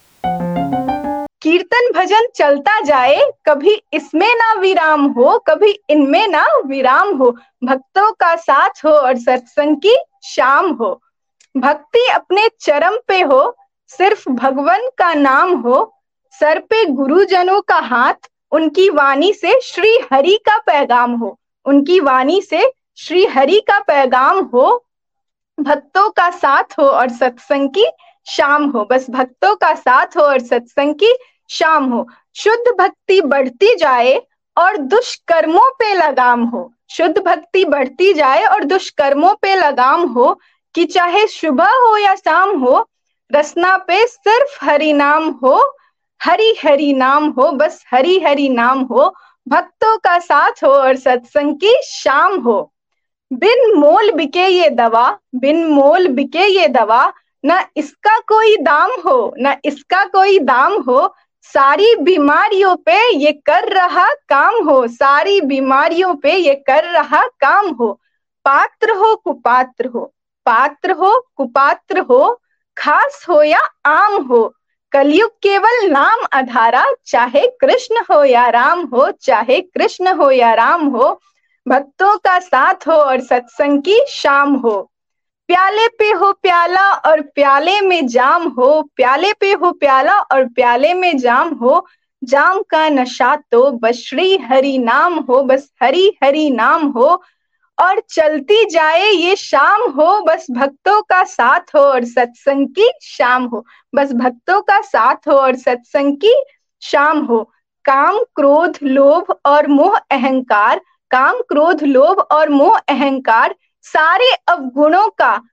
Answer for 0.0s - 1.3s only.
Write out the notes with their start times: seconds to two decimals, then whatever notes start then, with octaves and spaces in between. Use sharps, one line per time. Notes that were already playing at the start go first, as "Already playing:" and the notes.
0.24 F3 F#5
0.40 F3
0.56 C#3 F5
0.71 C4 F#5
0.87 D4 G5
1.04 D4 G#5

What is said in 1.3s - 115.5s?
कीर्तन भजन चलता जाए, कभी इसमें ना विराम हो, कभी इनमें ना विराम हो। भक्तों का साथ हो और सत्संग की शाम हो। भक्ति अपने चरम पे हो। सिर्फ़ भगवान का नाम हो, सर पे गुरुजनों का हाथ, उनकी वाणी से श्री हरि का पैगाम हो। उनकी वाणी से श्री हरि का पैगाम हो, भक्तों का साथ हो और सत्संग की शाम हो। बस भक्तों का साथ हो और सत्संग की शाम हो। शुद्ध भक्ति बढ़ती जाए और दुष्कर्मों पे लगाम हो। शुद्ध भक्ति बढ़ती जाए और दुष्कर्मों पे लगाम हो कि चाहे सुबह हो या शाम हो रसना पे सिर्फ़ हरि नाम हो, हरि हरि नाम हो, बस हरि हरि नाम हो, भक्तों का साथ हो और सत्संग की शाम हो। बिन मोल बिके ये दवा, बिन मोल बिके ये दवा, न इसका कोई दाम हो, न इसका कोई दाम हो, सारी बीमारियों पे ये कर रहा काम हो, सारी बीमारियों पे ये कर रहा काम हो। पात्र हो, कुपात्र हो, पात्र हो, कुपात्र हो खास हो या आम हो, कलयुग केवल नाम आधारा, चाहे कृष्ण हो या राम हो, चाहे कृष्ण हो या राम हो, भक्तों का साथ हो और सत्संग की शाम हो। प्याले पे हो प्याला और प्याले में जाम हो, प्याले पे हो प्याला और प्याले में जाम हो, जाम का नशा तो बस श्री हरि नाम हो, बस हरि हरि नाम हो और चलती जाए ये शाम हो, बस भक्तों का साथ हो और सत्संग की शाम हो। बस भक्तों का साथ हो और सत्संग की शाम हो। काम, क्रोध, लोभ और मोह, अहंकार। काम, क्रोध, लोभ और मोह, अहंकार। सारे अवगुणों का